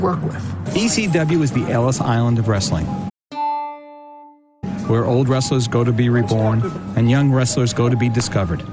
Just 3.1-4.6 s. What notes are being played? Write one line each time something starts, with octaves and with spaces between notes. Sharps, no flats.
D4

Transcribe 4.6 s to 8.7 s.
where old wrestlers go to be reborn and young wrestlers go to be discovered.